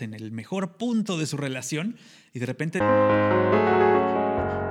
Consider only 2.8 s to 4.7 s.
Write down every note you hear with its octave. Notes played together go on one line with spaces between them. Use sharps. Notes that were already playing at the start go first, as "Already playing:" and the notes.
Already playing: G#2 C5
C4
G#2
F#3
A3 G#4
F#4
F#3
G#4
C#4 F#4
G#3
F#1